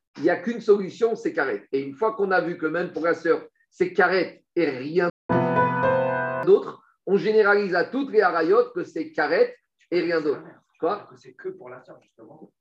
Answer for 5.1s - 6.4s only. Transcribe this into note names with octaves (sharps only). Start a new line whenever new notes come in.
C3 F3 B3 B4
B4
C5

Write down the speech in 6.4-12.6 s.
d'autre, on généralise à toutes les harayotes que c'est carrette et rien d'autre. Quoi C'est que pour la sœur, justement.